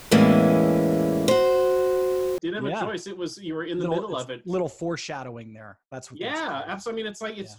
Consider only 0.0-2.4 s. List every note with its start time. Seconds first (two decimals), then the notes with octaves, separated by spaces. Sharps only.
0.11 E2 A2 E3 G#3 A#3 C#4
1.28 F#4 C5